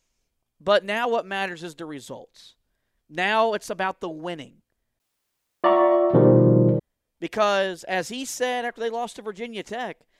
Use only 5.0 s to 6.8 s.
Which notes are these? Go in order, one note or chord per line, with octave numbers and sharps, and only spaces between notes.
F4 D5 E5 F#5 A#5 C#6
B2 D#3 F3 G3